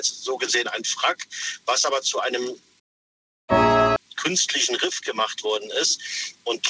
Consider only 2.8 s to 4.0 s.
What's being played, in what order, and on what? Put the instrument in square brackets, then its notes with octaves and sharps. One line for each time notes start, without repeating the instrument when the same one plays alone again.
[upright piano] A#1 C#5 A#5 [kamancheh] G#4 E5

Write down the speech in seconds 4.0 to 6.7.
künstlichen Riff gemacht worden ist. Und